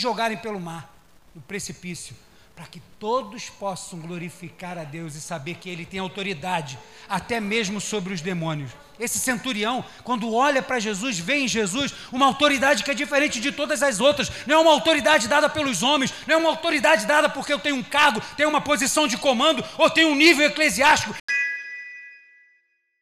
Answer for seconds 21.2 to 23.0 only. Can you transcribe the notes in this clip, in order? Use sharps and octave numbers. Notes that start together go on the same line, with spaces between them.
G#6 B6 D#7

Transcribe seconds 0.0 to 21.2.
jogarem pelo mar, no precipício para que todos possam glorificar a Deus e saber que Ele tem autoridade, até mesmo sobre os demônios. Esse centurião, quando olha para Jesus, vê em Jesus uma autoridade que é diferente de todas as outras. Não é uma autoridade dada pelos homens, não é uma autoridade dada porque eu tenho um cargo, tenho uma posição de comando ou tenho um nível eclesiástico.